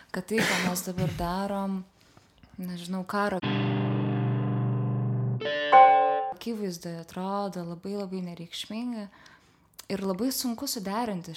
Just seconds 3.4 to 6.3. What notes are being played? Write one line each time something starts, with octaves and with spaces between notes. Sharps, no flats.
B2 D3 G3
A4 D5
C5 G5 C6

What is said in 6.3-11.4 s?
akivaizdoje atrodo labai labai nereikšminga. Ir labai sunku suderinti